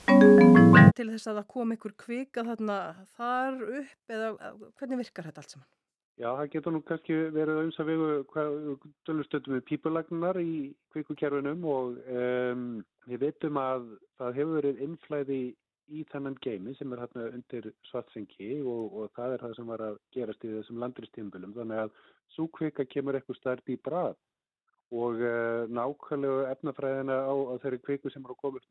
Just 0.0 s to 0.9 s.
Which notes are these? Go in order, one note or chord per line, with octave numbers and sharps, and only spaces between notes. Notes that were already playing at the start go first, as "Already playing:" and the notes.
G3 B3 C#4 C#5
G#4
F3 B3
A2 F3 E4
G#2 B2 D3 E3 F3 G3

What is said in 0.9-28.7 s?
til þess að það kom einhver kvika þarna þar upp eða hvernig virkar þetta allt saman? Já, það getur nú kannski verið að við dölustöndum við pípulagnar í kvikukerfinum og um, við veitum að það hefur verið innflæði í þennan geimi sem er hérna undir svartsengi og, og það er það sem var að gerast í þessum landristímbilum. Þannig að súkvika kemur eitthvað starf í brað og uh, nákvæmlega efnafræðina á, á þeirri kviku sem eru upp